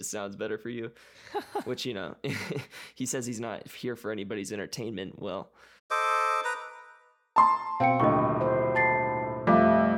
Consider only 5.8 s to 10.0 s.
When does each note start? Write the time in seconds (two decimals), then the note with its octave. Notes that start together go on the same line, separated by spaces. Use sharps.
5.91 A4 C5 D#5 D6
6.44 B4 A#5
7.36 A5 C6
7.80 B2 C4 F5 G5 C#7
8.00 D#1 A2 D3 D#5 C#6
8.41 C5
8.75 A5 A6 C7
9.47 F2 G3 A3 E5 F5 D6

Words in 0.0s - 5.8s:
it sounds better for you? which you know, he says he's not here for anybody's entertainment. Well,